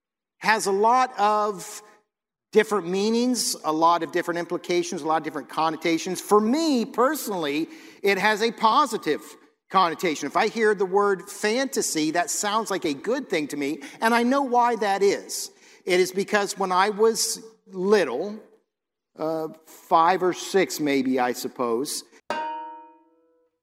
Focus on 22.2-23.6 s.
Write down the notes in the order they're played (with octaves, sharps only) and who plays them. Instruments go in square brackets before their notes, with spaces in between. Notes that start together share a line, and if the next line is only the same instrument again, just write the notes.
[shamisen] D#4 [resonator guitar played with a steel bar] E4 B4 A#5